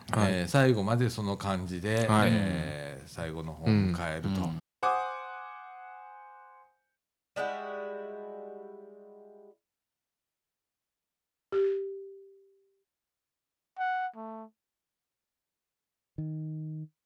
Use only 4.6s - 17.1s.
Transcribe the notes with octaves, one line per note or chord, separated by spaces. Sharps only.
C5 F#5 G#5 D6 D#6
G3 G#3 E4 F#4
G4
F#5
A3
D#3